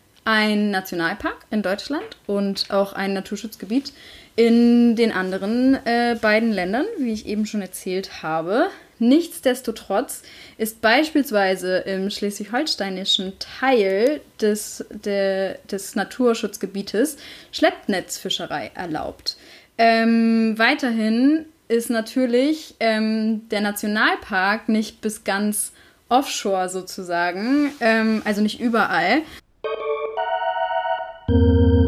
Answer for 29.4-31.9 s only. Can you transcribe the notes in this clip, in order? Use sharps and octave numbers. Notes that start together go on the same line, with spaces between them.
A4 D5 D#5 C#6 D#6 G6
A4 D5 C#6 D6
E5 F#5 A#5 F#6
E2 G2 A#3 C4 A#4 G6